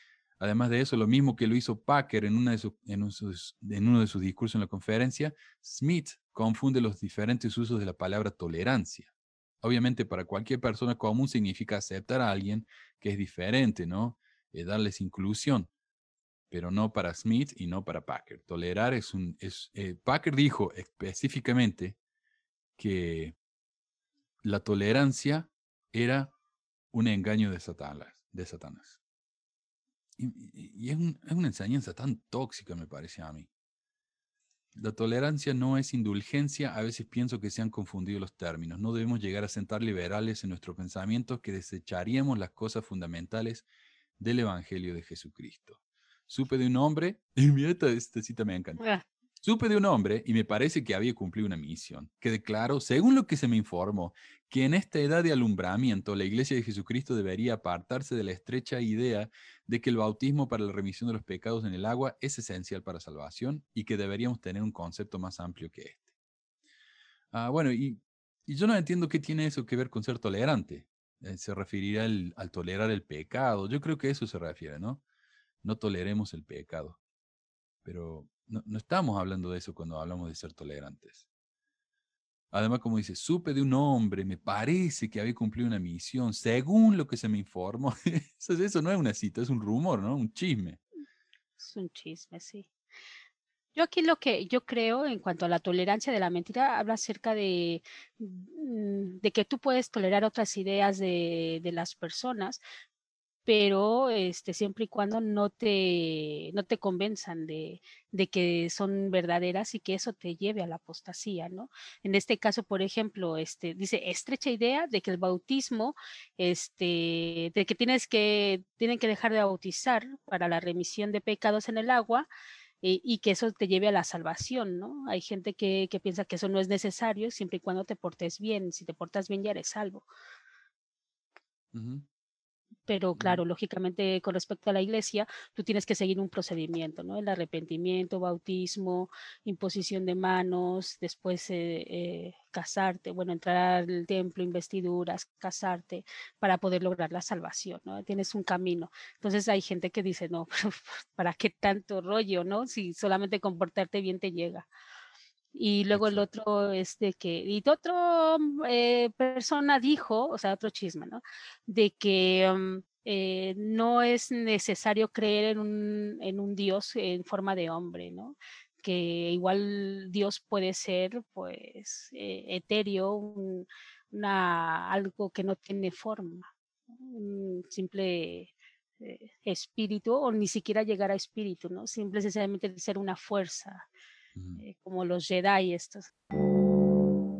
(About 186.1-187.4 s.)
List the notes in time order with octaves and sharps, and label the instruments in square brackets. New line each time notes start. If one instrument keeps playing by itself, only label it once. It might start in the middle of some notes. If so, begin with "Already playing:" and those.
[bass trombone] D2 [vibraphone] G3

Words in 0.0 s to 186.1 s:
Además de eso, lo mismo que lo hizo Packer en, una de en, uno de sus discursos en la conferencia, Smith confunde los diferentes usos de la palabra tolerancia. Obviamente para cualquier persona común significa aceptar a alguien que es diferente, ¿no? Eh, darles inclusión pero no para Smith y no para Packer. Tolerar es un... Es, eh, Packer dijo específicamente que la tolerancia era un engaño de Satanás. De Satanás. Y, es, es, una enseñanza tan tóxica, me parece a mí. La tolerancia no es indulgencia, a veces pienso que se han confundido los términos. No debemos llegar a sentar liberales en nuestro pensamiento que desecharíamos las cosas fundamentales del Evangelio de Jesucristo. Supe de un hombre, y mira, esta, cita me encanta. Supe de un hombre y me parece que había cumplido una misión, que declaró, según lo que se me informó, que en esta edad de alumbramiento la Iglesia de Jesucristo debería apartarse de la estrecha idea de que el bautismo para la remisión de los pecados en el agua es esencial para salvación y que deberíamos tener un concepto más amplio que este. Ah, bueno, y, yo no entiendo qué tiene eso que ver con ser tolerante. Eh, se referirá al tolerar el pecado. Yo creo que eso se refiere, ¿no? no toleremos el pecado. Pero no, estamos hablando de eso cuando hablamos de ser tolerantes. Además, como dice, supe de un hombre, me parece que había cumplido una misión, según lo que se me informó. eso, eso no es una cita, es un rumor, ¿no? Un chisme. Es un chisme, sí. Yo aquí lo que yo creo en cuanto a la tolerancia de la mentira habla acerca de, mm, que tú puedes tolerar otras ideas de, de las personas, pero este, siempre y cuando no te, no te convenzan de, de, que son verdaderas y que eso te lleve a la apostasía, ¿no? En este caso, por ejemplo, este, dice, estrecha idea de que el bautismo, este, de que tienes que, tienen que dejar de bautizar para la remisión de pecados en el agua, eh, y que eso te lleve a la salvación, ¿no? Hay gente que, que, piensa que eso no es necesario siempre y cuando te portes bien. Si te portas bien ya eres salvo pero claro, lógicamente con respecto a la iglesia, tú tienes que seguir un procedimiento, ¿no? El arrepentimiento, bautismo, imposición de manos, después eh, eh, casarte, bueno, entrar al templo, investiduras, casarte, para poder lograr la salvación, ¿no? Tienes un camino. Entonces hay gente que dice, no, ¿para qué tanto rollo, no? Si solamente comportarte bien te llega. Y luego el otro es de que, y otro eh, persona dijo, o sea, otro chisme, ¿no? De que mm, eh, no es necesario creer en un, en un Dios en forma de hombre, ¿no? Que igual Dios puede ser, pues, eh, etéreo, una, algo que no tiene forma, un simple espíritu, o ni siquiera llegar a espíritu, ¿no? Simple sencillamente ser una fuerza eh, como los Jedi estos.